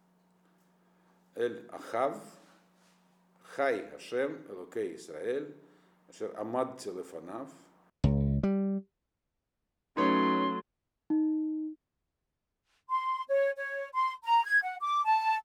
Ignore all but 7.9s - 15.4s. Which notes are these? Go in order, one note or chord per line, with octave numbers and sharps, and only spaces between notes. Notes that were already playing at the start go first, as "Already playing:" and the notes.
C#2
G3
F#3 A3 C#4 D#4 B4 C#5 C6
D#4
C6
C#5
C#5
C6
A#5
G#6
F#5
D6
A5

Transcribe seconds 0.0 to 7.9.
Эль Ахав, Хай Хашем, Элокей Исраэль, Ашер Амад Телефанав,